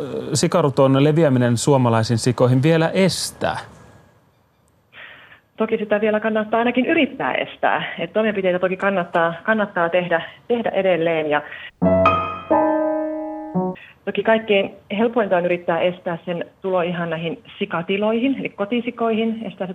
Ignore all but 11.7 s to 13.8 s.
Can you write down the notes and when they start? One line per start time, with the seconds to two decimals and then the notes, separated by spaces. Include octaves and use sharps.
11.82 F#2 E5
12.06 D#6 D#7 G7
12.50 D#4 D5 G#5 A5 B5
13.54 F#3